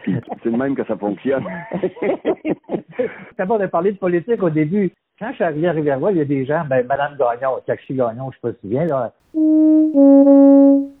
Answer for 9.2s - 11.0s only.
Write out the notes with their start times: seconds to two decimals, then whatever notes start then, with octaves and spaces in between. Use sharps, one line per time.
9.36 D#4
9.95 C#4
10.24 C#4